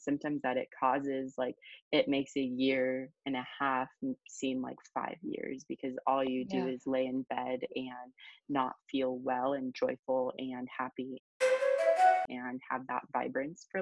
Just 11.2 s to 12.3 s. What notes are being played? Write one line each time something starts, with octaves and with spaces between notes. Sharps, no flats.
C5
C#5
E5
F#5